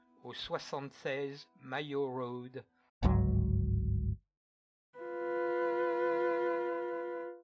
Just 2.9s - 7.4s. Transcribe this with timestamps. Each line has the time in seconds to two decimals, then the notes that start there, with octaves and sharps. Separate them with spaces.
3.03 G1 C#2 G#2 F#3
4.99 F4 B4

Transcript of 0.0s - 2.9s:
au 76 Mayo Road